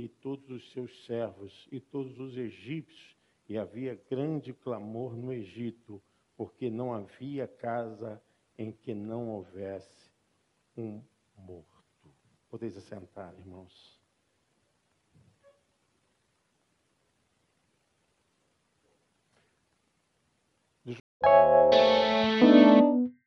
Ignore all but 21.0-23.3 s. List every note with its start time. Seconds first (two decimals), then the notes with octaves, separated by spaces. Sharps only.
21.24 D#2 C5 C#5 E5 G#5
21.72 A3
22.42 B3 D4 D#4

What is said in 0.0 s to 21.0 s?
e todos os seus servos, e todos os egípcios, e havia grande clamor no Egito porque não havia casa em que não houvesse um morto. Podeis assentar, irmãos. Dos